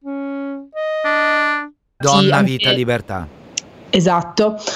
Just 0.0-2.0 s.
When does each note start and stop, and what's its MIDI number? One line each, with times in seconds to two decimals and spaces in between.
0.04 0.63 61
0.75 1.54 75
1.05 1.64 62